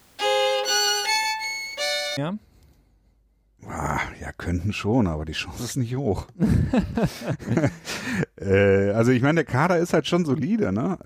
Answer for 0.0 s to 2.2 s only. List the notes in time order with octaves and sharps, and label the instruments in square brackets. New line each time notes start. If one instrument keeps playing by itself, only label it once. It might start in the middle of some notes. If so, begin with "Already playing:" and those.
[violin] G#4 C5
G#4 F#6
A5 C#7
C#7
D5 F#5